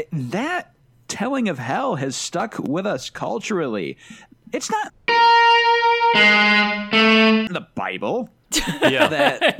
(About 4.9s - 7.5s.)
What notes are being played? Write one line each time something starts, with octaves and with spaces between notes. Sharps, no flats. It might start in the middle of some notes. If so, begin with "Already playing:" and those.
A#4
G#3
A3